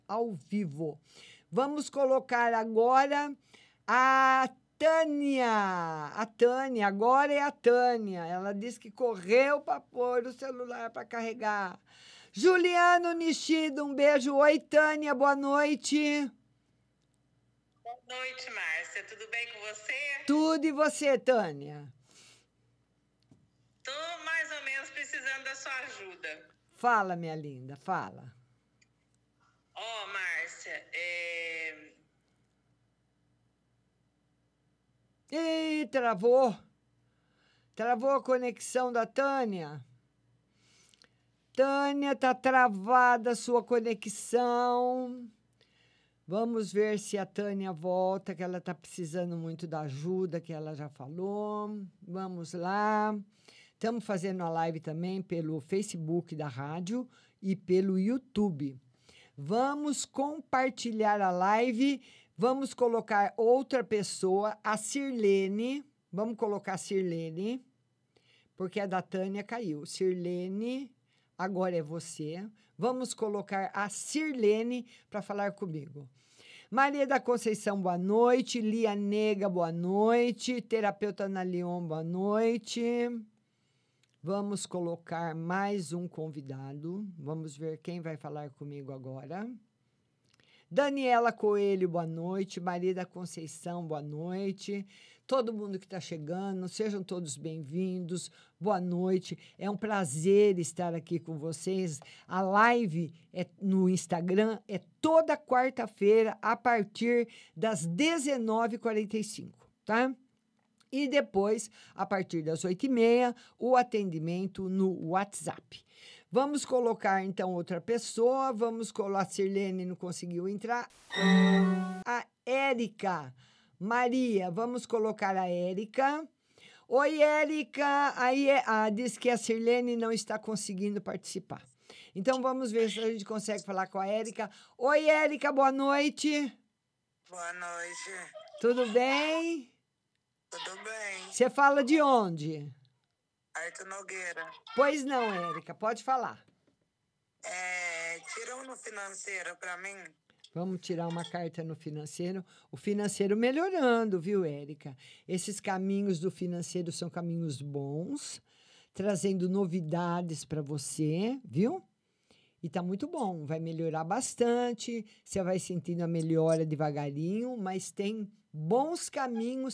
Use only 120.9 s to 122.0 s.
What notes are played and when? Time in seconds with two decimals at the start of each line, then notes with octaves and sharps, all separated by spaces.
121.13 F#3 G3 A4 A#6 B6
121.59 F#4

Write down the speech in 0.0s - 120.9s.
ao vivo. Vamos colocar agora a Tânia. A Tânia, agora é a Tânia. Ela disse que correu para pôr o celular para carregar. Juliano Nishido, um beijo. Oi, Tânia, boa noite. Boa noite, Márcia. Tudo bem com você? Tudo e você, Tânia? Tô mais ou menos precisando da sua ajuda. Fala, minha linda, fala. Ó, Márcia, é... Ih, travou. Travou a conexão da Tânia. Tânia, tá travada a sua conexão. Vamos ver se a Tânia volta, que ela tá precisando muito da ajuda, que ela já falou. Vamos lá. Estamos fazendo a live também pelo Facebook da rádio e pelo YouTube. Vamos compartilhar a live. Vamos colocar outra pessoa, a Sirlene. Vamos colocar a Sirlene, porque a da Tânia caiu. Sirlene, agora é você. Vamos colocar a Sirlene para falar comigo. Maria da Conceição, boa noite. Lia Nega, boa noite. Terapeuta Ana Leon, boa noite. Vamos colocar mais um convidado. Vamos ver quem vai falar comigo agora. Daniela Coelho, boa noite. Maria da Conceição, boa noite. Todo mundo que está chegando, sejam todos bem-vindos. Boa noite. É um prazer estar aqui com vocês. A live é no Instagram é toda quarta-feira a partir das 19h45, tá? E depois, a partir das 8h30, o atendimento no WhatsApp. Vamos colocar então outra pessoa. Vamos colocar. A Sirlene não conseguiu entrar.